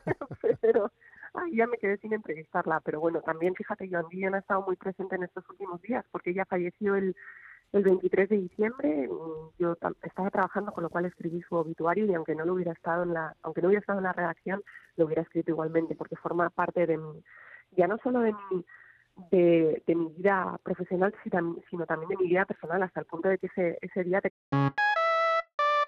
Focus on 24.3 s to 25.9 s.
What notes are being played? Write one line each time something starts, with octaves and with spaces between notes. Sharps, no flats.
C#3
G#5
E5
D5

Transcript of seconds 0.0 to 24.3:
Pero Ay, ya me quedé sin entrevistarla, pero bueno, también fíjate, Joan Guillén ha estado muy presente en estos últimos días, porque ella falleció el, el 23 de diciembre. Yo estaba trabajando, con lo cual escribí su obituario y aunque no lo hubiera estado en la, aunque no hubiera estado en la redacción, lo hubiera escrito igualmente, porque forma parte de mi, ya no solo de mi de, de, mi vida profesional, sino también de mi vida personal, hasta el punto de que ese, ese día te